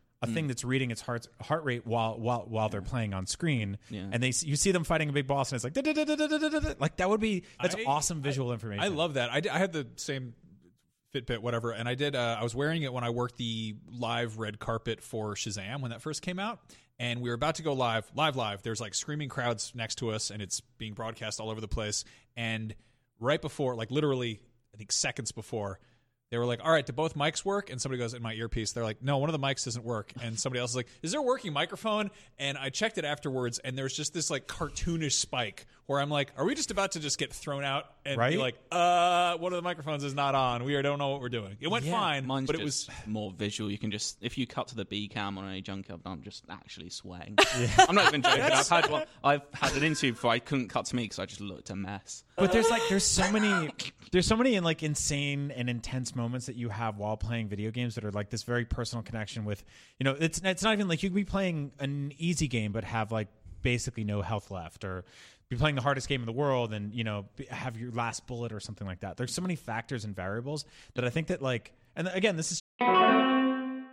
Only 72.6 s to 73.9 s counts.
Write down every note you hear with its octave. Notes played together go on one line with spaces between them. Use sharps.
B3
F#3
F#4
A3
C4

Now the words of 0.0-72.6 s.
a Mm. thing that's reading its heart heart rate while while while they're playing on screen, Yeah. and they you see them fighting a big boss, and it's like like that would be that's I- awesome visual information. I love that. I, I had the same Fitbit, whatever, and I did. Uh, I was wearing it when I worked the live red carpet for Shazam when that first came out, and we were about to go live, live, live. There's like screaming crowds next to us, and it's being broadcast all over the place. And right before, like literally, I think seconds before. They were like, "All right, do both mics work?" And somebody goes in my earpiece. They're like, "No, one of the mics doesn't work." And somebody else is like, "Is there a working microphone?" And I checked it afterwards, and there's just this like cartoonish spike where I'm like, "Are we just about to just get thrown out and be like, uh, one of the microphones is not on. We don't know what we're doing. It went Yeah, fine, Mine's but it was more visual. You can just if you cut to the B cam on any junkyard, I'm just actually sweating. I'm not even joking. I've had one. I've had an interview before I couldn't cut to me because I just looked a mess. But there's like there's so many there's so many like insane and intense moments that you have while playing video games that are like this very personal connection with you know it's it's not even like you could be playing an easy game but have like basically no health left or be playing the hardest game in the world and you know have your last bullet or something like that. There's so many factors and variables that I think that like and again this is